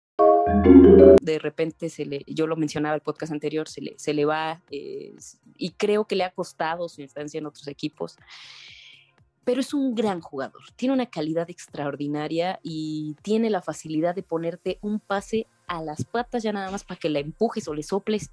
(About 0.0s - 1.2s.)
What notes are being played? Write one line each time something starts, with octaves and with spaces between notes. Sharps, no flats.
E4 G#4 D#5 F5 C#6
E2 G3 G#3
G#3 C4 C#4 F4 F#4 A#4
F#3 G3 G4 G#4
D4 E4 G4 C#5 E5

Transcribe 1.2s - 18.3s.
De repente se le, yo lo mencionaba el podcast anterior, se le, se le va, eh, y creo que le ha costado su instancia en otros equipos pero es un gran jugador, tiene una calidad extraordinaria y tiene la facilidad de ponerte un pase a las patas ya nada más para que la empujes o le soples